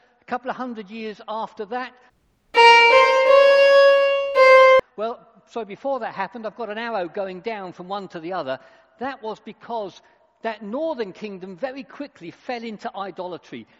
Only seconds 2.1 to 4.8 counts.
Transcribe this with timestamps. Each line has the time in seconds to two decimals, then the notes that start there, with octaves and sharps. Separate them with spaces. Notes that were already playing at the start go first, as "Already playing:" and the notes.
2.56 A#4
2.92 C5
3.28 C#5
4.36 C5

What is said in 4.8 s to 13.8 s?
well, so before that happened, I've got an arrow going down from one to the other. That was because that northern kingdom very quickly fell into idolatry.